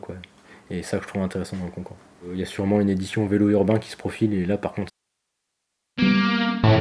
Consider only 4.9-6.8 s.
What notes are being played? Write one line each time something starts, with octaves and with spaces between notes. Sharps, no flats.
G3 A#3 B3
A2 C3 E3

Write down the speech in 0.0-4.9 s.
Quoi. Et ça je trouve intéressant dans le concours. Il y a sûrement une édition vélo urbain qui se profile et là par contre